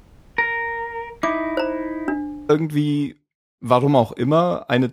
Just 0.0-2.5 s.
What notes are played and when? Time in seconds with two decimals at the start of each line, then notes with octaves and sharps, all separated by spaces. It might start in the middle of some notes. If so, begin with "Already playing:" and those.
0.38 A#4
1.23 D#4 E4 D6
1.57 C5 A#5
2.08 D4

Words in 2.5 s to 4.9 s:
irgendwie, warum auch immer, eine